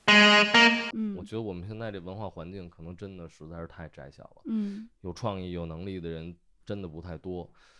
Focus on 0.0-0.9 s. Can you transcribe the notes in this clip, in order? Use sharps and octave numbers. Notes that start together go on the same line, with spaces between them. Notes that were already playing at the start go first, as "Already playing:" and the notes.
G#3
A#3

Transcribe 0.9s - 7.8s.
嗯我觉得我们现在这文化环境可能真的实在是太窄小了，嗯有创意、有能力的人真的不太多，